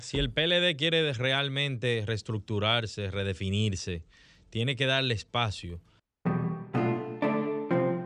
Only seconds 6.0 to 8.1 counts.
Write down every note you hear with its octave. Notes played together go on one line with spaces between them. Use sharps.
E2 B2 G3
B1 B2 A3 D4 F4
D3 A3 D4
C2 C3 F3 C4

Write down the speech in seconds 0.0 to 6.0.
Si el PLD quiere realmente reestructurarse, redefinirse, tiene que darle espacio